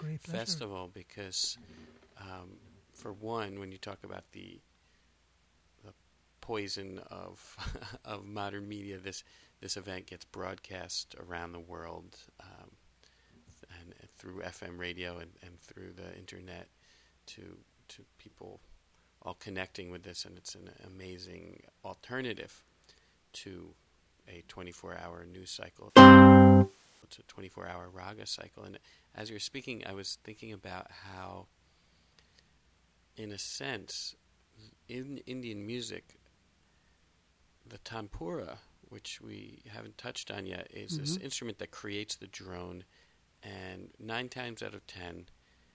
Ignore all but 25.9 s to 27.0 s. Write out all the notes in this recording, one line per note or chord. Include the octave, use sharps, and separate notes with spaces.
G2 C4 C5